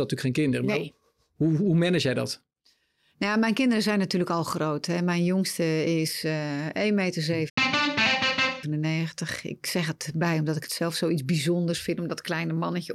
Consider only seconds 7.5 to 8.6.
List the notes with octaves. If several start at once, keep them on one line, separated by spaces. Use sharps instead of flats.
C4
D4
A3
C4
C4
C4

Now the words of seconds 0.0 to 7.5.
had natuurlijk geen kinderen. Nee. Hoe, hoe manage jij dat? Nou, mijn kinderen zijn natuurlijk al groot. Hè. Mijn jongste is uh, eh,